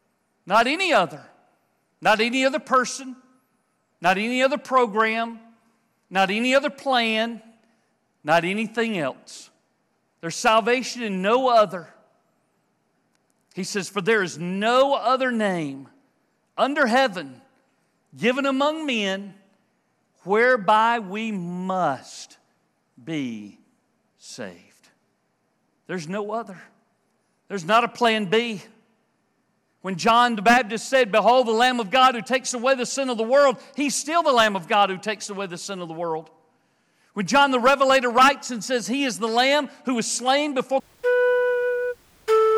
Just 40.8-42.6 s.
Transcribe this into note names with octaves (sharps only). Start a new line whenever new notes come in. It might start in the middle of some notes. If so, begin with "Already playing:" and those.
B4
A4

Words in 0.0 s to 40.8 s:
not any other, not any other person, not any other program, not any other plan, not anything else. There's salvation in no other. He says, For there is no other name under heaven given among men whereby we must be saved. There's no other. There's not a plan B. When John the Baptist said, Behold, the Lamb of God who takes away the sin of the world, he's still the Lamb of God who takes away the sin of the world. When John the Revelator writes and says, He is the Lamb who was slain before